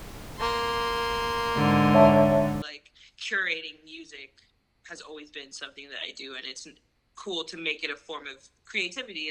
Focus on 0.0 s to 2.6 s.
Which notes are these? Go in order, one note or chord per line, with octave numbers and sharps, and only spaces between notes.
A#3 C6
G#2 D3
C#5 E5 A5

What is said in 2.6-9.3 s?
like curating music has always been something that i do and it's cool to make it a form of creativity